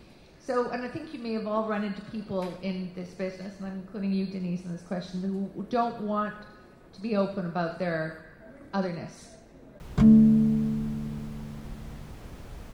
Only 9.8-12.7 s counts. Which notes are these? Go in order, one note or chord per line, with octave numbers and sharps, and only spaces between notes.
D3 A3